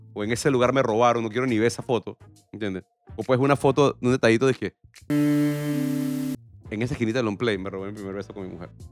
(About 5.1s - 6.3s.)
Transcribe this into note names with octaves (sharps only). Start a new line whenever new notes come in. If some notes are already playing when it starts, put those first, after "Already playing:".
Already playing: D3 D4
C4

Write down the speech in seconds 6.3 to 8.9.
en esa esquinita del on play me robé mi primer beso con mi mujer.